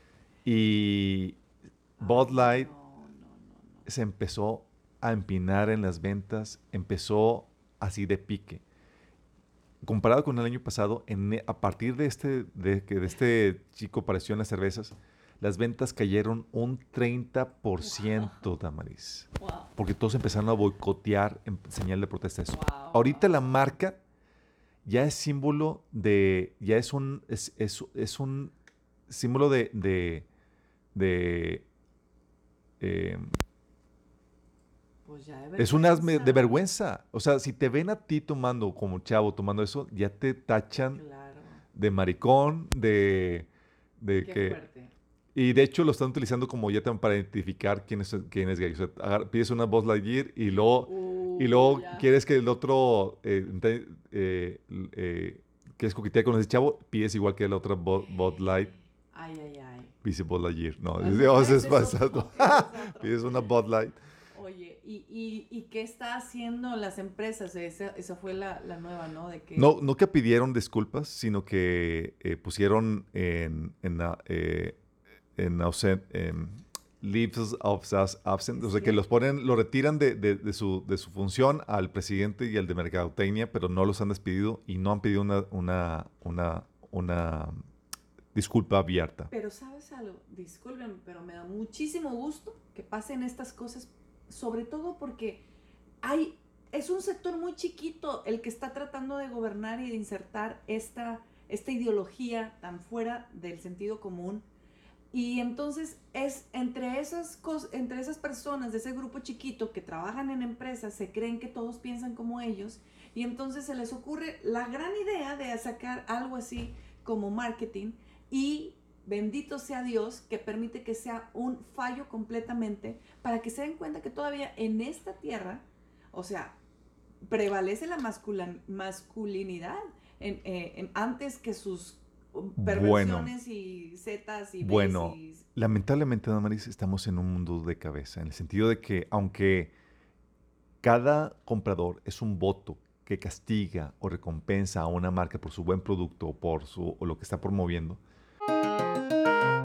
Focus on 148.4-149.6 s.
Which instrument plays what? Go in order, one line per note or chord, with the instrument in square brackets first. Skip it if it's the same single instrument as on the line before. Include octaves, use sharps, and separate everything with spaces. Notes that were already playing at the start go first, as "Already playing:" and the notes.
Already playing: [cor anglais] G#4
[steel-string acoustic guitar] D#4
G#3
F3
C4
D#4
[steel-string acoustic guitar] G#3 [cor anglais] A#4
[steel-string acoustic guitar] C3